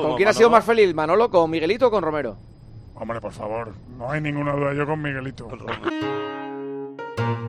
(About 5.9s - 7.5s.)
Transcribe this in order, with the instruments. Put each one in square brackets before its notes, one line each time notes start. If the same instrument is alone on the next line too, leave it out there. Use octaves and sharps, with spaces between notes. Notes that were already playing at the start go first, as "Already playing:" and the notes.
Already playing: [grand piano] D#4
[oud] C#3
[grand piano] A#4
[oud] A#2 [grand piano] A#4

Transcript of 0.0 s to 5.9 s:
con quién has sido más feliz, Manolo? ¿Con Miguelito o con Romero? Hombre, por favor, no hay ninguna duda, yo con Miguelito.